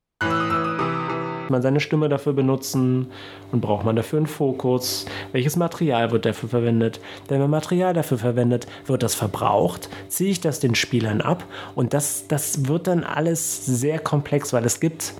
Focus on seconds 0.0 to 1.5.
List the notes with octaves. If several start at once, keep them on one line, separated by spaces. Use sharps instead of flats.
A2 E3 F#6
E6
D#6
A2 E3 E6
D#6
C3 E3 D#6
C3 E3